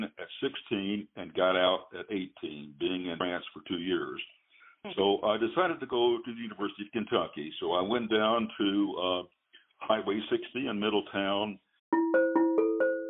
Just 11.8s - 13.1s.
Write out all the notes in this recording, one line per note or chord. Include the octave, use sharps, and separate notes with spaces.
E4
C5
E4
A4
C5